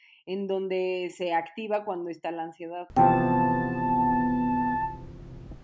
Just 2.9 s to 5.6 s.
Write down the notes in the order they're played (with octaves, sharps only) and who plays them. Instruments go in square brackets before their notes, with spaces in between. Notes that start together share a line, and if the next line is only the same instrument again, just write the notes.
[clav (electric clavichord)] C3 E3 F3 [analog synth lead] B3 [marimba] G5 [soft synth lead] A5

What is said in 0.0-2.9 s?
en donde se activa cuando está la ansiedad.